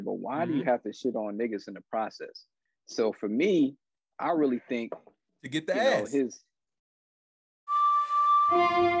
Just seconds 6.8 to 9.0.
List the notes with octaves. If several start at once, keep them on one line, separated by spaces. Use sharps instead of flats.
D6
F4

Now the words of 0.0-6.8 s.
But why do you have to shit on niggas in the process? So for me, I really think To get the you know, his